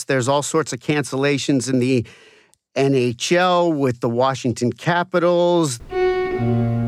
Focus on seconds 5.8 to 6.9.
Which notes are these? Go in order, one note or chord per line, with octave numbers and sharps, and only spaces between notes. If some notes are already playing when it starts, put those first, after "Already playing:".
F#4
A#2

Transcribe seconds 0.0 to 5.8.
There's all sorts of cancellations in the NHL with the Washington Capitals.